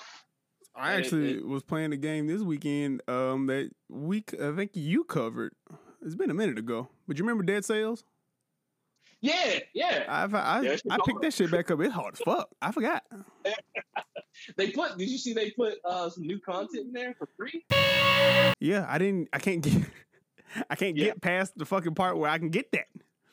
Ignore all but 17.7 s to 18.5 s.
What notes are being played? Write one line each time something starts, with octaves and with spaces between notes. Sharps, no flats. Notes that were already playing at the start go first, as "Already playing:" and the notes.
B1 C#5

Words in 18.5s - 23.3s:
Yeah, I didn't. I can't get. I can't Yeah. get past the fucking part where I can get that.